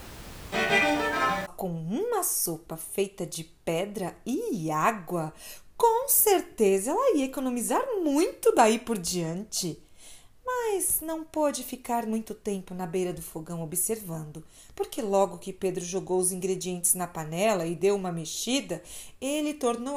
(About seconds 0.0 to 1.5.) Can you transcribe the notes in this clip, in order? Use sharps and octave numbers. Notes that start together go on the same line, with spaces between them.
G3 A3 F#4
G3 A3 G4
D4
A#3 A4
B2 F4
F#3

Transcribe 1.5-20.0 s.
com uma sopa feita de pedra e água, com certeza ela ia economizar muito daí por diante mas não pôde ficar muito tempo na beira do fogão observando, porque logo que Pedro jogou os ingredientes na panela e deu uma mexida, ele tornou